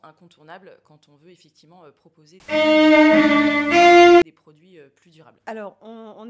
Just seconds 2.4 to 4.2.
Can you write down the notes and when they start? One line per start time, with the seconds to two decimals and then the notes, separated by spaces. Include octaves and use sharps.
2.50 D#4
3.15 D4
3.72 F4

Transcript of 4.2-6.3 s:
des produits euh, plus durables. Alors on,